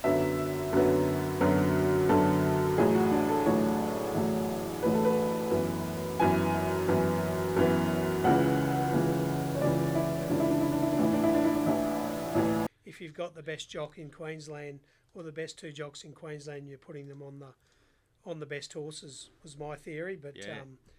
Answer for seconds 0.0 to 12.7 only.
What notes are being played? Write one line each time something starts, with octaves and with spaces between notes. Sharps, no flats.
F#2 D3 F#3 B3 E5
F#2 D3 F#3 B3
F#2 D3 F#3 B3
F#2 D3 F#3 B3 A4
A1 A2 F#3 G#4
F#4
D4
A4
A1 A2 F#3 C#5
A1 A2 F#3
A1 A2 F#3 B4
A4
B4
F#2 E3 B3
F#2 E3 B3 G#5
F#2 E3 B3
F#2 E3 B3
C#2 C#3 E3 F#5
C#2 C#3 E3
C#5
C#2 C#3 E3 D5
E4
C#2 C#3 E3 D4
E4
D4
E4
D4
E4
D4
A1 A2 E3 E4
D4
E4
D4
E4
D4
A1 A2 E3 E4
A1 A2 E3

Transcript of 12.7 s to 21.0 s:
if you've got the best jock in Queensland or the best two jocks in Queensland, you're putting them on the on the best horses. Was my theory, but Yeah. um,